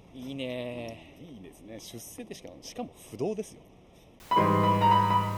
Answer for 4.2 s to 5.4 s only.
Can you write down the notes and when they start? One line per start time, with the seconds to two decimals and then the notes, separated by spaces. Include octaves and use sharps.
4.31 B5
4.36 G#2 E3 G3 C6
4.63 B5
4.81 A#5
4.91 B5
5.10 B5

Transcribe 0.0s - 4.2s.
いいね。いいですね。出世でしかもしかも不動ですよ。